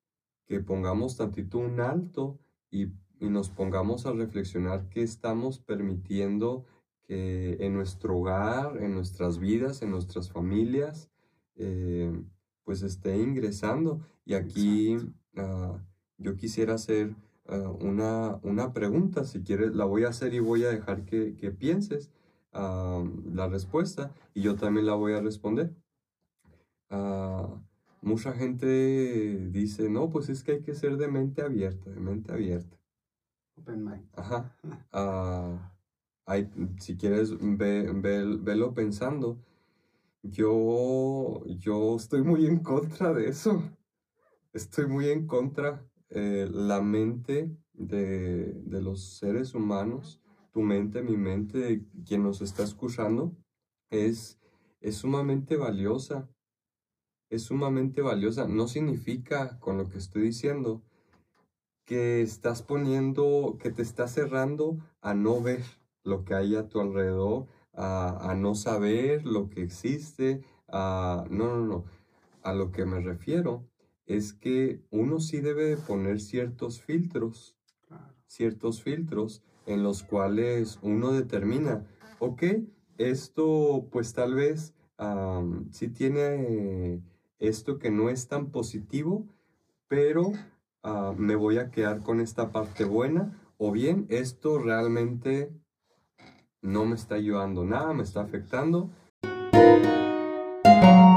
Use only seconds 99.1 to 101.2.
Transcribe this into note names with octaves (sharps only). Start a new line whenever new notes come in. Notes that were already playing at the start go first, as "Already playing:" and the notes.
F#4
D#4 F4 A#4 B4
F#4
G#3 F5
F#3 A#5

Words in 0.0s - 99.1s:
que, pongamos tantito un alto y, y nos pongamos a reflexionar qué estamos permitiendo que en nuestro hogar, en nuestras vidas, en nuestras familias, eh, pues esté ingresando. Y aquí ah, yo quisiera hacer ah, una, una, pregunta, si quieres, la voy a hacer y voy a dejar que, que pienses ah, la respuesta y yo también la voy a responder. mucha gente dice, no, pues es que hay que ser de mente abierta, de mente abierta. Open mind. Ajá si quieres, ve, velo pensando. Yo, yo estoy muy en contra de eso. Estoy muy en contra. Eh, la mente de, los seres humanos, tu mente, mi mente, quien nos está escuchando, es, es sumamente valiosa. Es sumamente valiosa. No significa, con lo que estoy diciendo, que estás poniendo, que te estás cerrando a no ver lo que hay a tu alrededor, a, no saber lo que existe, a, no, no, no, a lo que me refiero es que uno sí debe de poner ciertos filtros, ciertos filtros en los cuales uno determina, ok, esto pues tal vez sí tiene esto que no es tan positivo, pero ah, me voy a quedar con esta parte buena, o bien esto realmente no me está ayudando nada, me está afectando,